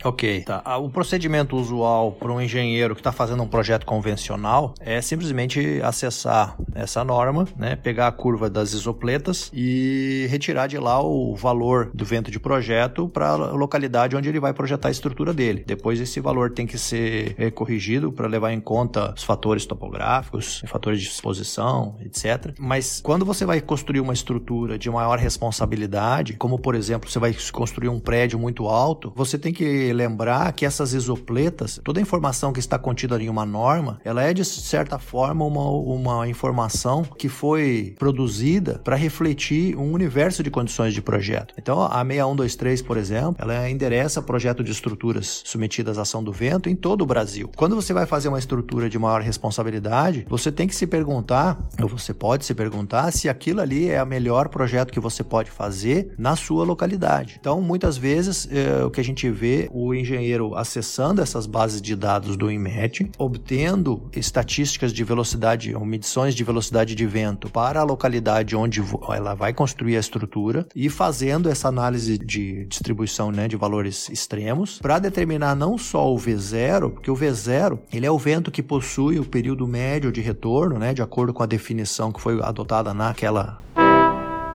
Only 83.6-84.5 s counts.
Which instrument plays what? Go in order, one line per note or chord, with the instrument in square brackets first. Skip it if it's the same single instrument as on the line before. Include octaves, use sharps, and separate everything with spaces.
[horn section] C3 E3 G3 E4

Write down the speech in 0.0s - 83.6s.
Ok, tá. Ah, o procedimento usual para um engenheiro que está fazendo um projeto convencional é simplesmente acessar essa norma, né, pegar a curva das isopletas e retirar de lá o valor do vento de projeto para a localidade onde ele vai projetar a estrutura dele. Depois esse valor tem que ser é, corrigido para levar em conta os fatores topográficos, fatores de exposição, etc. Mas quando você vai construir uma estrutura de maior responsabilidade, como por exemplo, você vai construir um prédio muito alto, você tem que lembrar que essas isopletas, toda informação que está contida em uma norma, ela é de certa forma uma, uma informação que foi produzida para refletir um universo de condições de projeto. Então, a 6123, por exemplo, ela endereça projeto de estruturas submetidas à ação do vento em todo o Brasil. Quando você vai fazer uma estrutura de maior responsabilidade, você tem que se perguntar, ou você pode se perguntar, se aquilo ali é o melhor projeto que você pode fazer na sua localidade. Então, muitas vezes, é, o que a gente vê, o engenheiro acessando essas bases de dados do INMET, obtendo estatísticas de velocidade ou medições de velocidade de vento para a localidade onde ela vai construir a estrutura e fazendo essa análise de distribuição né, de valores extremos para determinar não só o V0, porque o V0 ele é o vento que possui o período médio de retorno, né, de acordo com a definição que foi adotada naquela